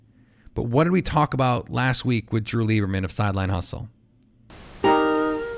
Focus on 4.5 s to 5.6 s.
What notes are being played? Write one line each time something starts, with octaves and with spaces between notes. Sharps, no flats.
D#4 G4 A#4 A#5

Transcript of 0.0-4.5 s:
But what did we talk about last week with Drew Lieberman of Sideline Hustle?